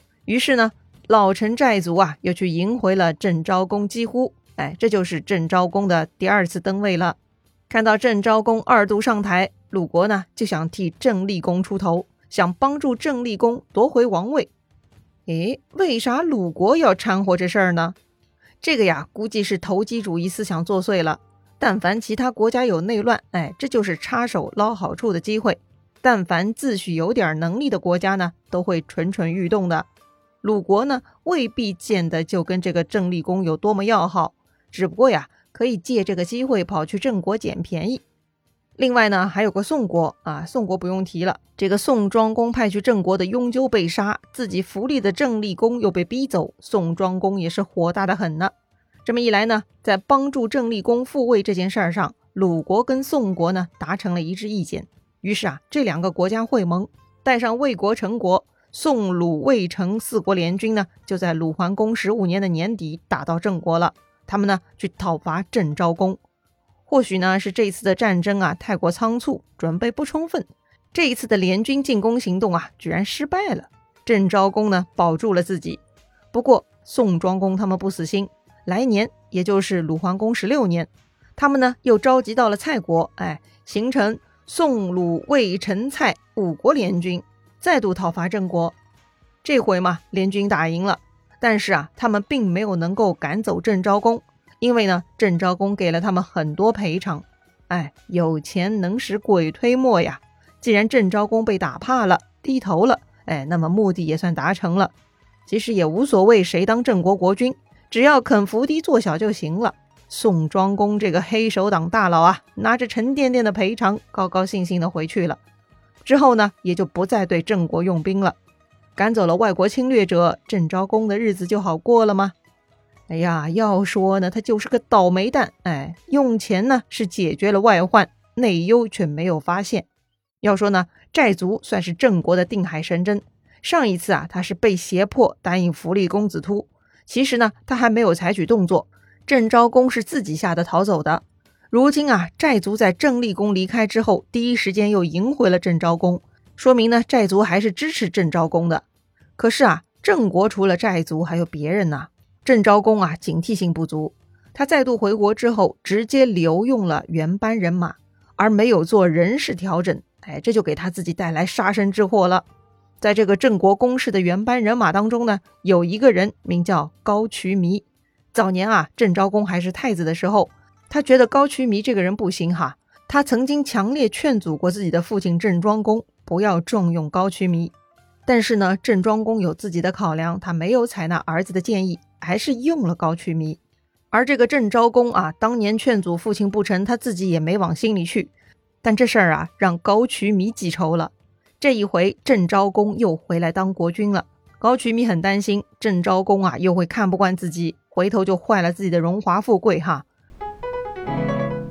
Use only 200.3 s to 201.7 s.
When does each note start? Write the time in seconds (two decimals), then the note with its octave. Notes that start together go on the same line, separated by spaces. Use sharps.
200.41 G#4
200.63 B4
200.73 B4
200.85 G#4
200.96 F#4
201.06 C#3 E3 G#3 B3 E4 G#4
201.17 B4
201.28 C#5
201.39 C#5
201.50 B4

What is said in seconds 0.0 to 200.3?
于是呢，老臣寨族啊又去迎回了郑昭公姬乎。哎，这就是郑昭公的第二次登位了。看到郑昭公二度上台，鲁国呢就想替郑立功出头，想帮助郑立功夺回王位。诶，为啥鲁国要掺和这事儿呢？这个呀，估计是投机主义思想作祟了。但凡其他国家有内乱，哎，这就是插手捞好处的机会。但凡自诩有点能力的国家呢，都会蠢蠢欲动的。鲁国呢，未必见得就跟这个郑立公有多么要好，只不过呀，可以借这个机会跑去郑国捡便宜。另外呢，还有个宋国啊，宋国不用提了。这个宋庄公派去郑国的雍纠被杀，自己福利的郑立公又被逼走，宋庄公也是火大的很呢。这么一来呢，在帮助郑立功复位这件事儿上，鲁国跟宋国呢达成了一致意见。于是啊，这两个国家会盟，带上魏国、陈国，宋、鲁、魏、陈四国联军呢，就在鲁桓公十五年的年底打到郑国了。他们呢去讨伐郑昭公。或许呢是这次的战争啊太过仓促，准备不充分，这一次的联军进攻行动啊居然失败了。郑昭公呢保住了自己，不过宋庄公他们不死心，来年也就是鲁桓公十六年，他们呢又召集到了蔡国，哎，形成宋鲁魏陈蔡五国联军，再度讨伐郑国。这回嘛联军打赢了，但是啊他们并没有能够赶走郑昭公。因为呢，郑昭公给了他们很多赔偿，哎，有钱能使鬼推磨呀。既然郑昭公被打怕了，低头了，哎，那么目的也算达成了。其实也无所谓谁当郑国国君，只要肯伏低做小就行了。宋庄公这个黑手党大佬啊，拿着沉甸甸的赔偿，高高兴兴的回去了。之后呢，也就不再对郑国用兵了，赶走了外国侵略者，郑昭公的日子就好过了吗？哎呀，要说呢，他就是个倒霉蛋。哎，用钱呢是解决了外患，内忧却没有发现。要说呢，寨族算是郑国的定海神针。上一次啊，他是被胁迫答应福利公子突，其实呢，他还没有采取动作。郑昭公是自己吓得逃走的。如今啊，寨族在郑立公离开之后，第一时间又迎回了郑昭公，说明呢，寨族还是支持郑昭公的。可是啊，郑国除了寨族，还有别人呐。郑昭公啊，警惕性不足。他再度回国之后，直接留用了原班人马，而没有做人事调整。哎，这就给他自己带来杀身之祸了。在这个郑国公室的原班人马当中呢，有一个人名叫高渠弥。早年啊，郑昭公还是太子的时候，他觉得高渠弥这个人不行哈。他曾经强烈劝阻过自己的父亲郑庄公不要重用高渠弥，但是呢，郑庄公有自己的考量，他没有采纳儿子的建议。还是用了高渠弥，而这个郑昭公啊，当年劝阻父亲不成，他自己也没往心里去。但这事儿啊，让高渠弥记仇了。这一回，郑昭公又回来当国君了。高渠弥很担心郑昭公啊，又会看不惯自己，回头就坏了自己的荣华富贵哈。